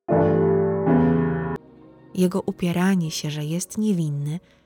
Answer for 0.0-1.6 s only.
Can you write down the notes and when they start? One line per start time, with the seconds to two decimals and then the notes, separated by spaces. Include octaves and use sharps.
0.08 G2 E3 A3 D4 F4
0.86 E2 C#3 E3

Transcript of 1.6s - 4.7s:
Jego upieranie się, że jest niewinny,